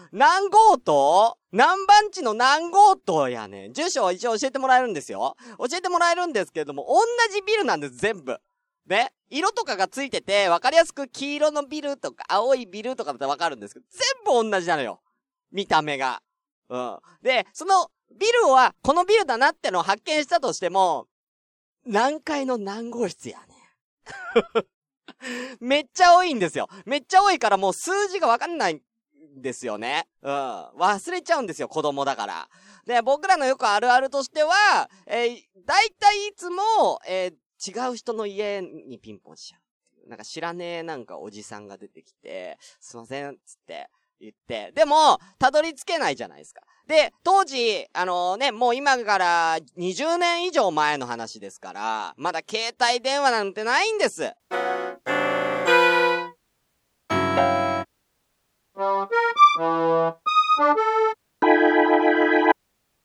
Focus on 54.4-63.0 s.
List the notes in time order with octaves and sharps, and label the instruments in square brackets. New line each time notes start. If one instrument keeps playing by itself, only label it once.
[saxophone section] F#3 B3 C#4 F4 F#4
D#2 C3 F#3 D4
F3 B4
[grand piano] G2 C#3 F#3 [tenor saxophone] E4
[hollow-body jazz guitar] C#5 F5 G5
[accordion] G3
A#4
D6
E3
D#6
D4
A4
[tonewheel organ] D#4 F4 A4 G5 G#5 B5